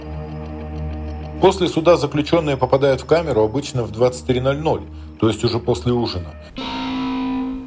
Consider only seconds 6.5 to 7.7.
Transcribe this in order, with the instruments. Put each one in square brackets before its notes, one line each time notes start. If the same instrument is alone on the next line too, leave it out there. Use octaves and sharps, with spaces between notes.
[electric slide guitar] C4 A#4